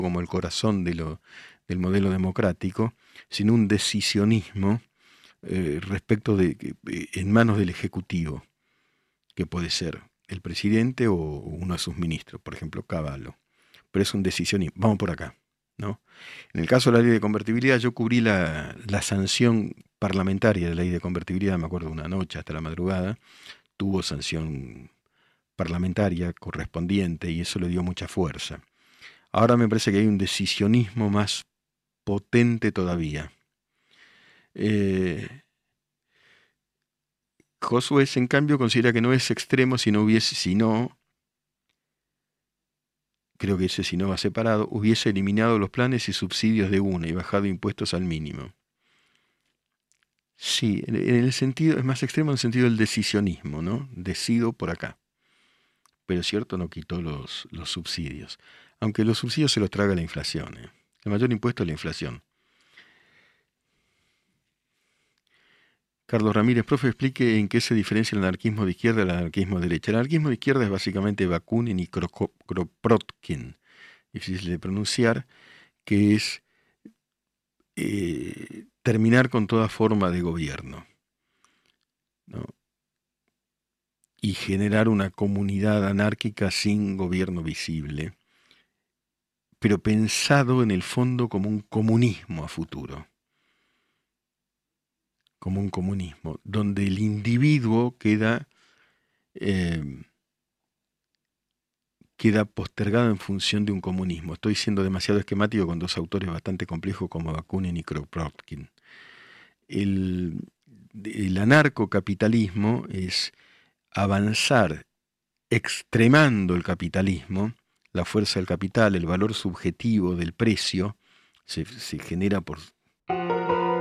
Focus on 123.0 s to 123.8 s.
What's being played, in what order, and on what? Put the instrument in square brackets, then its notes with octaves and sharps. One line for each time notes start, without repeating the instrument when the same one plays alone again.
[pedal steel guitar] F3 [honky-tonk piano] F#4 F#5
[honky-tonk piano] A#4 A#5
[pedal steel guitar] F3 [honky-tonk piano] B4 B5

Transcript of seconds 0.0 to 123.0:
como el corazón del modelo democrático, sino un decisionismo eh, respecto de eh, en manos del Ejecutivo, que puede ser el presidente o uno de sus ministros, por ejemplo, Caballo pero es un decisión y vamos por acá. ¿no? En el caso de la ley de convertibilidad, yo cubrí la, sanción parlamentaria de la ley de convertibilidad, me acuerdo una noche hasta la madrugada, tuvo sanción parlamentaria correspondiente y eso le dio mucha fuerza. Ahora me parece que hay un decisionismo más potente todavía. Eh, Josué, en cambio, considera que no es extremo si no hubiese, si no creo que ese si no va separado, hubiese eliminado los planes y subsidios de una y bajado impuestos al mínimo. Sí, en el sentido, es más extremo en el sentido del decisionismo, ¿no? Decido por acá. Pero es cierto, no quitó los, los subsidios. Aunque los subsidios se los traga la inflación. ¿eh? El mayor impuesto es la inflación. Carlos Ramírez, profe, explique en qué se diferencia el anarquismo de izquierda del anarquismo de derecha. El anarquismo de izquierda es básicamente Bakunin y Kropotkin, difícil de pronunciar, que es eh, terminar con toda forma de gobierno y generar una comunidad anárquica sin gobierno visible pero pensado en el fondo como un comunismo a futuro, como un comunismo, donde el individuo queda, eh, queda postergado en función de un comunismo. Estoy siendo demasiado esquemático con dos autores bastante complejos como Bakunin y Kropotkin. El, el anarcocapitalismo es avanzar extremando el capitalismo, la fuerza del capital, el valor subjetivo del precio, se, genera por